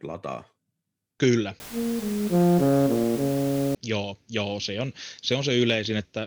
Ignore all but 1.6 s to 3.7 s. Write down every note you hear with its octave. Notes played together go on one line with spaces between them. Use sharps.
A#3
G#3
F3
C#3
A#2
C#3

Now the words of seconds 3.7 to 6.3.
joo, joo se, on, se on se yleisin, että,